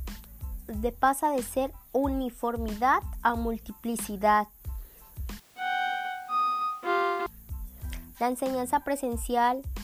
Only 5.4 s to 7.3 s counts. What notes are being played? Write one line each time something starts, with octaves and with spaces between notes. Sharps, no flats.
F#5 G5
D#6
F4 G4